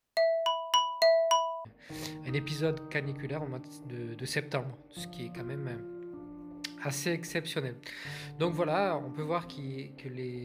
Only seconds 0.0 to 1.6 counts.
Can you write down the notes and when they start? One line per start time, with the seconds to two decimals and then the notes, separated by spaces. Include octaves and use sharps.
0.17 E5
0.46 B5
0.74 B5
1.02 E5
1.31 B5